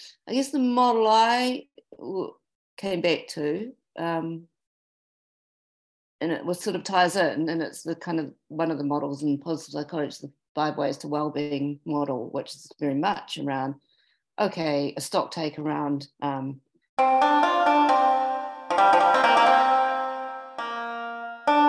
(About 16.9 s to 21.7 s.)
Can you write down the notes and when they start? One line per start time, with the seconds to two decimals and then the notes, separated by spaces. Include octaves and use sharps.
16.99 C4
17.22 D4
17.43 F4
17.66 D4
17.89 C4
18.70 F3
18.78 G3
18.93 F3
19.00 G3
19.14 C4
19.24 A#3
19.37 A#3
19.46 C4
20.58 A#3
21.47 D4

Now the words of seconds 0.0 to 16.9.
I guess the model I came back to, um, and it was sort of ties in, and it's the kind of one of the models in positive psychology, the five ways to well-being model, which is very much around okay, a stock take around um,